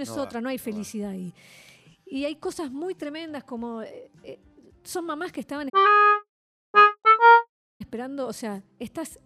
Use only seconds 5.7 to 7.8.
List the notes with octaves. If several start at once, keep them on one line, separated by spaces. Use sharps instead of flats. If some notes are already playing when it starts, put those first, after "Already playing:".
G4
G#4
G#4
A4
A#4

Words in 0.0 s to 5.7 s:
es No otra, no hay no va. felicidad ahí. Y hay cosas muy tremendas como... eh, eh, son mamás que estaban